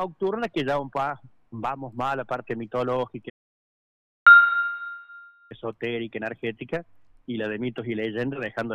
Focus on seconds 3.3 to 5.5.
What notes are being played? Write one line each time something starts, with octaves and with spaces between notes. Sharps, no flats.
F6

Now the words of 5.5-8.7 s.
esotérica, energética, y la de mitos y leyendas, dejando